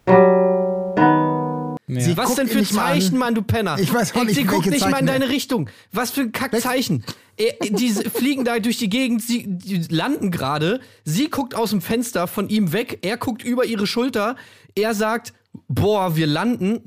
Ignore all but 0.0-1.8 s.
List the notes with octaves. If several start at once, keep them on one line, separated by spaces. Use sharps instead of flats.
F#3 G3
D#3 B3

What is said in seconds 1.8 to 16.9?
Sie Was denn für. Zeichen, Mann, du Penner? Ich weiß auch nicht, Sie guckt nicht mal in deine Richtung. Was für ein Kackzeichen. Die fliegen da durch die Gegend, sie die landen gerade. Sie guckt aus dem Fenster von ihm weg. Er guckt über ihre Schulter. Er sagt, boah, wir landen.